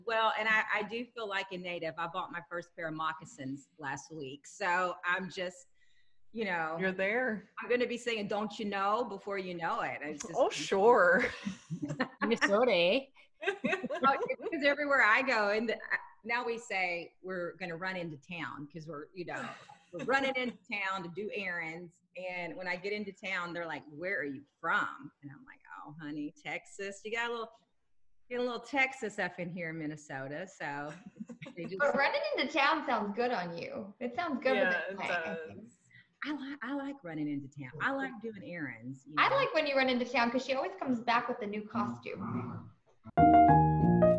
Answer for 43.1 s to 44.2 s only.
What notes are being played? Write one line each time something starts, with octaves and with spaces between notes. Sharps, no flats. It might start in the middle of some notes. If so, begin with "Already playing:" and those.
D#2 D#3 F5
F5
D#2 D#3 G#5
A#1 A#2 F3
D#5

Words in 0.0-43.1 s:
Well, and I, I do feel like a native. I bought my first pair of moccasins last week, so I'm just you know you're there. I'm going to be saying don't you know? Before you know it. Just, oh sure. Minnesota eh? because everywhere i go and uh, now we say we're going to run into town because we're you know we're running into town to do errands and when i get into town they're like where are you from? And i'm like oh honey texas. You got a little get a little texas up in here in minnesota so just, but running into town sounds good on you. It sounds good yeah, it does. I like I like running into town. I like doing errands. You know? I like when you run into town because she always comes back with a new costume.